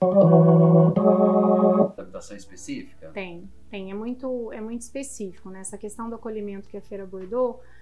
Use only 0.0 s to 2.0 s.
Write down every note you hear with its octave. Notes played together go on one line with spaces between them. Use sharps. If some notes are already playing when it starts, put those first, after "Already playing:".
F#3
G3
E3 F#3
F#3 G#3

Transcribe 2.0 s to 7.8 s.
adaptação específica? Tem, tem. É muito, é muito específico, né? Essa questão do acolhimento que a Feira abordou